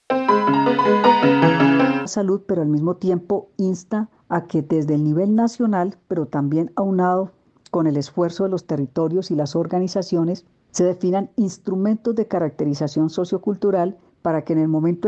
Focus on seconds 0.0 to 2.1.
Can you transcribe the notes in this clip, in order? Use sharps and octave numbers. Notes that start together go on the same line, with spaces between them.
C4
G#3 B5
C#3
A#5
B3
B5
G#3
B3 A#5
C#3
E3
C#3
C4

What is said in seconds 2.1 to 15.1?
salud, pero al mismo tiempo insta a que desde el nivel nacional, pero también aunado con el esfuerzo de los territorios y las organizaciones, se definan instrumentos de caracterización sociocultural para que en el momento